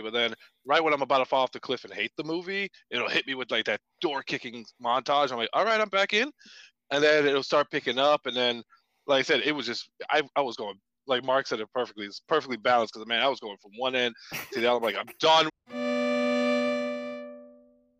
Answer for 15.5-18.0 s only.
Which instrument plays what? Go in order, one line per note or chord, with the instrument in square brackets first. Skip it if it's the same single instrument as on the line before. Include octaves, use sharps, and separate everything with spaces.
[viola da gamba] B3 D5